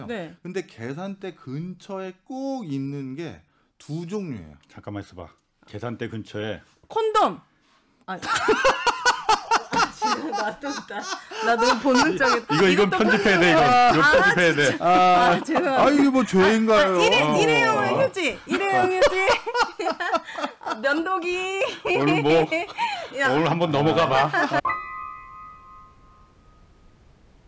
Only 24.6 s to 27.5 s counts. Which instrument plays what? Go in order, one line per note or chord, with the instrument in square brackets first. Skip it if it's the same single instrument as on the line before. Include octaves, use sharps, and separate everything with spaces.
[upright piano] C6 D6 D#6 B6